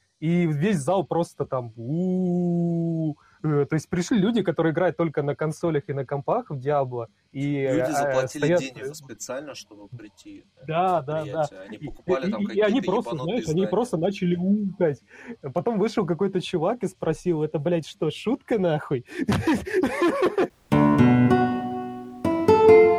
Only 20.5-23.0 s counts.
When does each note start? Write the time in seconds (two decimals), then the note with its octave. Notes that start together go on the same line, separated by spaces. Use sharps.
20.72 D2
20.98 B2
21.30 F#4
22.25 E4
22.48 A4
22.68 F4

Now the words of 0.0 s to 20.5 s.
и весь зал просто там у то есть пришли люди, которые играют только на консолях и на компах в Диабло, и Люди э, заплатили стоят- денег специально, чтобы прийти. Да, да, да. Они И, покупали там и- и какие-то они просто, знаешь, они здания. просто начали укать. Потом вышел какой-то чувак и спросил, это, блядь, что, шутка нахуй?